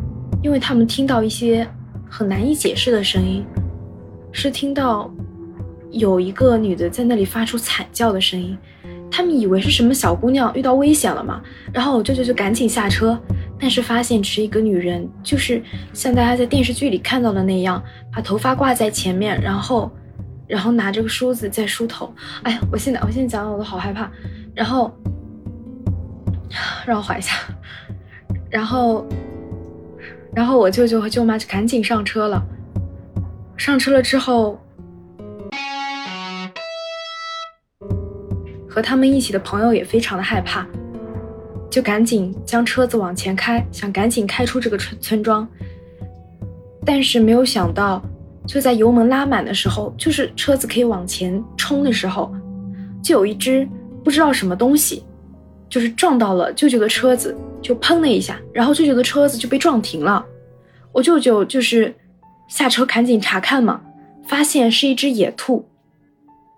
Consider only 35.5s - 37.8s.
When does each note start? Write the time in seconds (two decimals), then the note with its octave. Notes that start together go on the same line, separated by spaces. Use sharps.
35.53 C#4 G#5
36.06 F#3
36.57 E5